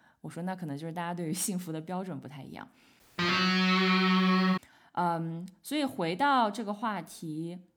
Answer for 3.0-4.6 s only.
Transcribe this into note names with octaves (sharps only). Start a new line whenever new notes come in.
F3
F#3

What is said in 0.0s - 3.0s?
我说那可能就是大家对于幸福的标准不太一样。